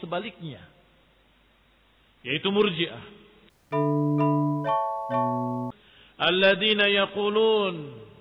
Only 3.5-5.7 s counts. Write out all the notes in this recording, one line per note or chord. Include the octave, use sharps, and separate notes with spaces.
D3 A4 E5 B5
A4 E5 B5
C#5 E5 A5 C#6
B2 C#5 E5 A5 C#6